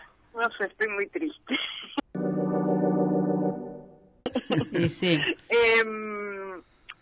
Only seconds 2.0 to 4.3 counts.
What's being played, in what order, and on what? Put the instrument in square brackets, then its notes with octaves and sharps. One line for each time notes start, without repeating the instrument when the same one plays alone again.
[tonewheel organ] D#3 F#3 G3 B3 D4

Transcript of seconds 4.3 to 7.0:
Sí, sí. eh,